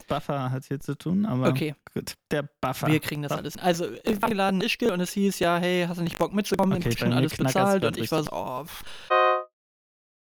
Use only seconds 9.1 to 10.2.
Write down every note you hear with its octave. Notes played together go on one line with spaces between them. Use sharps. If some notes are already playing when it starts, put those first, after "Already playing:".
Already playing: F#4 C5 D#5